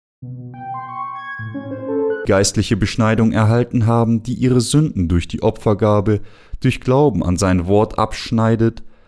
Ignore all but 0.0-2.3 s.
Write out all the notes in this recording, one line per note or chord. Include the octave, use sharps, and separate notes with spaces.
B2
G5
C6
C#6
G#6
A2
C#4
C5
A4
F#6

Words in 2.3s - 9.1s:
geistliche Beschneidung erhalten haben, die ihre Sünden durch die Opfergabe, durch Glauben an sein Wort abschneidet,